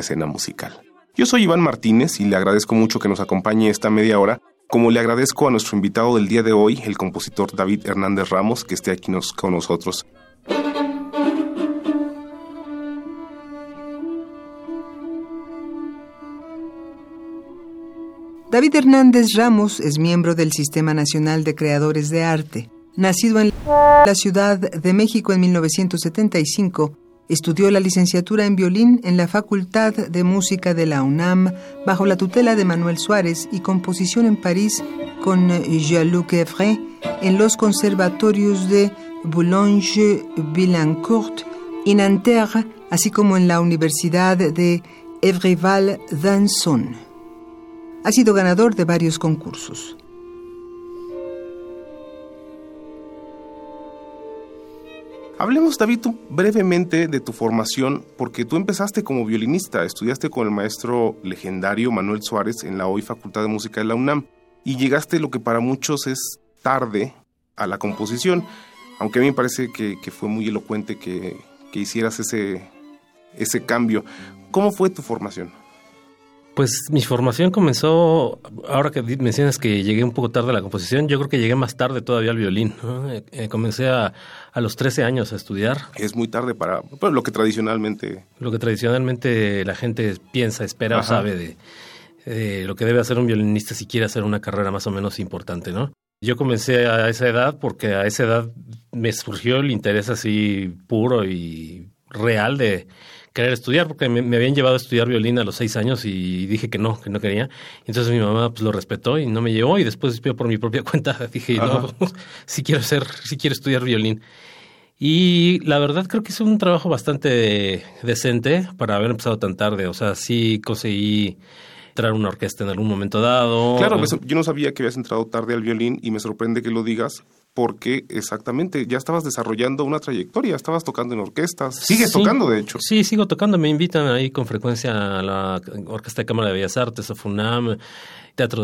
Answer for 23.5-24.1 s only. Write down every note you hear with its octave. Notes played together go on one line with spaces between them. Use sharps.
D4